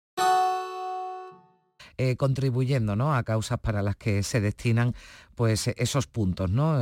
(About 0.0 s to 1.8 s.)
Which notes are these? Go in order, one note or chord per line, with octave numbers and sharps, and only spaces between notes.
F#4 A4 F#5 D#6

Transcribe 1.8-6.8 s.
eh, contribuyendo ¿no? a causas para las que se destinan pues esos puntos ¿no?